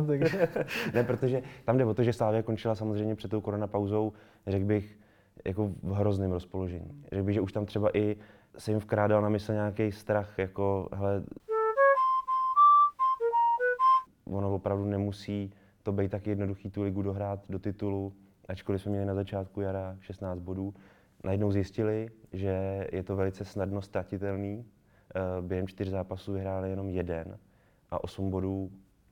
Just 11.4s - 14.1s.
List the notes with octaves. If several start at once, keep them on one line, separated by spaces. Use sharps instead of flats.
A4
C#5
C6
C6
D6
C6
A#4
A#5
B4
C6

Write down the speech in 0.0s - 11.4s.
Takže... ne, protože tam jde o to, že Slávia končila samozřejmě před tou koronapauzou, řekl bych, jako v hrozném rozpoložení. Řekl bych, že už tam třeba i se jim vkrádal na mysl nějaký strach, jako hele,